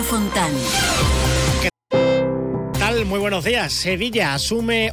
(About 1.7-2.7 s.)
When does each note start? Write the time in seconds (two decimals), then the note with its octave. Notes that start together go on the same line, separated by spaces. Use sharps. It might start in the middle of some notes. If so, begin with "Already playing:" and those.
1.92 C2 C3 E3 G3 E4 C5
2.54 C3 E3 G3 E4